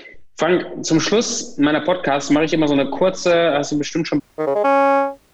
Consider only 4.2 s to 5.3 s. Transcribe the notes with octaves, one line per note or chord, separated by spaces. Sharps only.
D#3
C#3
G#3
C#4